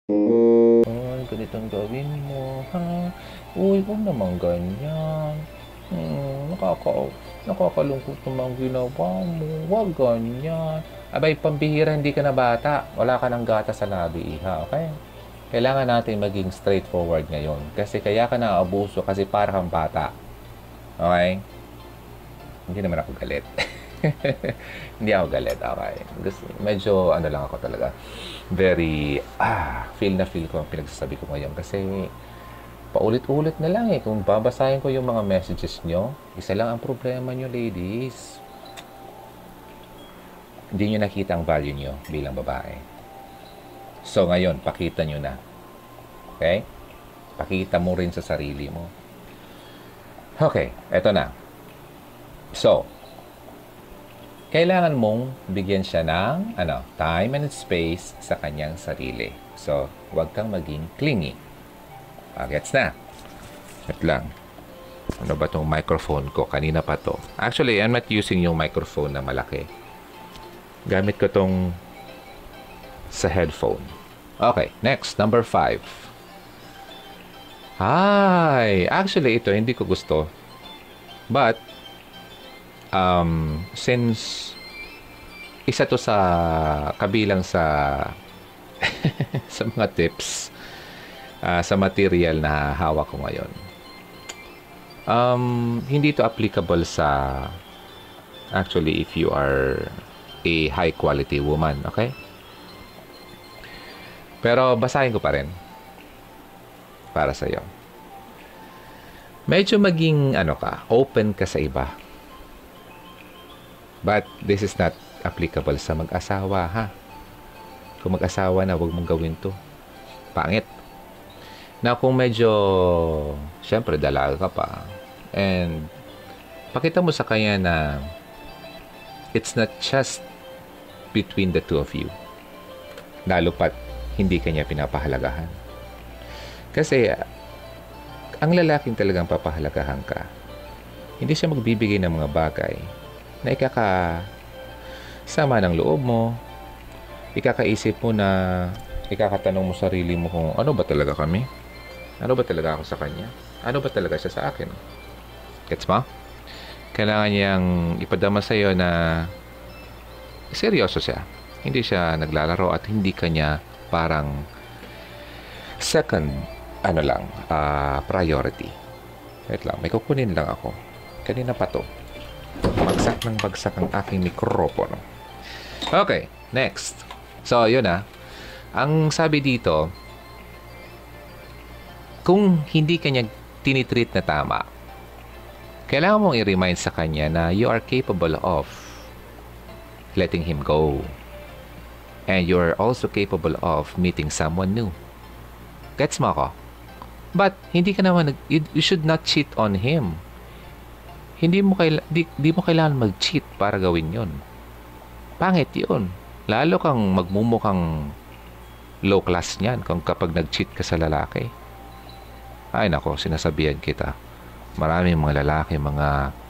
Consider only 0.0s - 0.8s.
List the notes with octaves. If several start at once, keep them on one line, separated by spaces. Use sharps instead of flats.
G#2
A#2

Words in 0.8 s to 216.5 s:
Uy, ganitong gawin mo, ha? Uy, huwag naman ganyan. Hmm, nakaka nakakalungkot naman ginawa mo. Huwag ganyan. Abay, pambihira, hindi ka na bata. Wala ka ng gata sa labi, iha. Okay? Kailangan natin maging straightforward ngayon. Kasi kaya ka na abuso kasi para kang bata. Okay? Hindi naman ako galit. hindi ako galit. Okay. Gusto, medyo, ano lang ako talaga. Very, ah, feel na feel ko ang pinagsasabi ko ngayon. Kasi, paulit-ulit na lang eh. Kung babasahin ko yung mga messages nyo, isa lang ang problema nyo, ladies. Hindi nyo nakita ang value nyo bilang babae. So, ngayon, pakita nyo na. Okay? Pakita mo rin sa sarili mo. Okay, eto na. So, kailangan mong bigyan siya ng ano, time and space sa kanyang sarili. So, huwag kang maging clingy. Ah, gets na. At lang. Ano ba tong microphone ko? Kanina pa to. Actually, I'm not using yung microphone na malaki. Gamit ko tong sa headphone. Okay, next, number 5. Ay, actually ito hindi ko gusto. But um, since isa to sa kabilang sa sa mga tips uh, sa material na hawak ko ngayon. Um, hindi to applicable sa actually if you are a high quality woman, okay? Pero basahin ko pa rin para sa iyo. Medyo maging ano ka, open ka sa iba. But this is not applicable sa mag-asawa ha. Kung mag-asawa na, wag mong gawin to. Pangit na kung medyo, syempre, dalaga ka pa, and pakita mo sa kanya na it's not just between the two of you. Lalo pat hindi kanya pinapahalagahan. Kasi, ang lalaking talagang papahalagahan ka, hindi siya magbibigay ng mga bagay na ikaka sama ng loob mo, ikakaisip mo na ikakatanong mo sarili mo kung ano ba talaga kami? Ano ba talaga ako sa kanya? Ano ba talaga siya sa akin? Gets mo? Kailangan niyang ipadama sa iyo na seryoso siya. Hindi siya naglalaro at hindi kanya parang second, ano lang, uh, priority. Wait lang, may kukunin lang ako. Kanina pa to. Bagsak ng bagsak ang aking mikropono. Okay, next. So, yun ah. Ang sabi dito, kung hindi kanya tinitreat na tama, kailangan mong i-remind sa kanya na you are capable of letting him go. And you are also capable of meeting someone new. Gets mo ako? But, hindi ka naman, you, you should not cheat on him. Hindi mo, kaila, di, di mo kailangan mag-cheat para gawin yon. Pangit yun. Lalo kang magmumukhang low class niyan kung kapag nag-cheat ka sa lalaki. Ay nako, sinasabihan kita. Maraming mga lalaki, mga